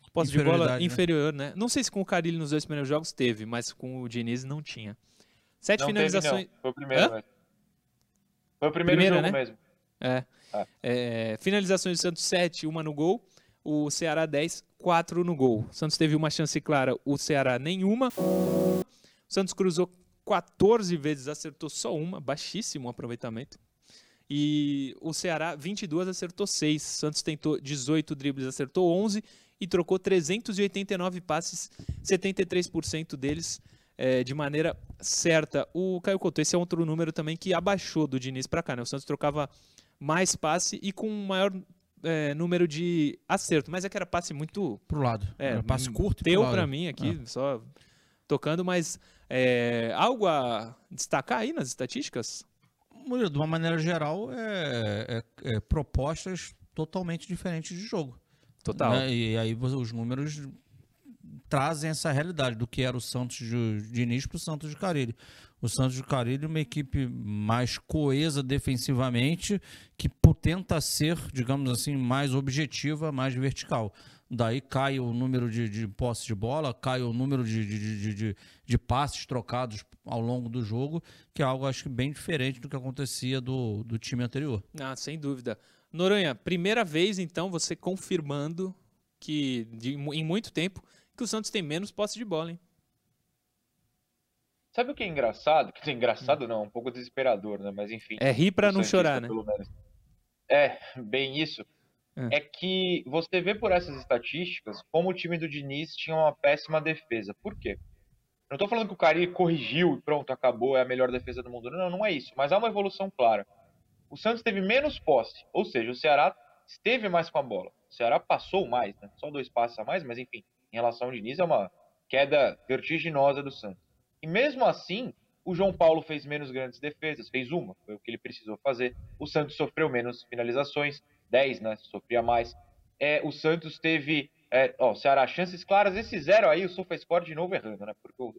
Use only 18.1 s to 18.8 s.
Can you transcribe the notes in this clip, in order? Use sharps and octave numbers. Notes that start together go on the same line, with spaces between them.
F#2 E3 B3 F#4 C#5
F#2 E3 B3 F#4 C#5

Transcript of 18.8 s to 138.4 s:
O Santos cruzou 14 vezes, acertou só uma, baixíssimo aproveitamento. E o Ceará 22 acertou 6. O Santos tentou 18 dribles, acertou 11 e trocou 389 passes, 73% deles é, de maneira certa. O Caio Couto, esse é outro número também que abaixou do Diniz para cá, né? O Santos trocava mais passe e com um maior é, número de acerto, mas é que era passe muito Pro lado. é, Era passe curto Deu lado. para mim aqui, só tocando, mas é, algo a destacar aí nas estatísticas? De uma maneira geral, é, é- é propostas totalmente diferentes de jogo. Total. né? E aí os números trazem essa realidade do que era o Santos de, início para o Santos de Carilli. O Santos de Carilli é uma equipe mais coesa defensivamente, que tenta ser, digamos assim, mais objetiva, mais vertical. Daí cai o número de, de posse de bola, cai o número de, de, de, de, passes trocados ao longo do jogo, que é algo acho que bem diferente do que acontecia do, do time anterior. Ah, sem dúvida. Noronha, primeira vez então você confirmando que em muito tempo que o Santos tem menos posse de bola, hein? Sabe o que é engraçado? Quer dizer, engraçado não, um pouco desesperador, né? Mas enfim. É rir pra o não Santista, chorar, né? pelo menos. É, bem isso. É. É. que você vê por essas estatísticas como o time do Diniz tinha uma péssima defesa. Por quê? Não tô falando que o Cari corrigiu e pronto, acabou, é a melhor defesa do mundo. Não, não é isso. Mas há uma evolução clara. O Santos teve menos posse, ou seja, o Ceará esteve mais com a bola. O Ceará passou mais, né? Só dois passos a mais, mas enfim, em relação ao Diniz é uma queda vertiginosa do Santos. E mesmo assim, o João Paulo fez menos grandes defesas, fez uma, foi o que ele precisou fazer. O Santos sofreu menos finalizações, 10, né? Sofria mais. É, o Santos teve, é, ó, o Ceará, chances claras, esse zero aí, o SofaScore de novo errando, né? Porque o,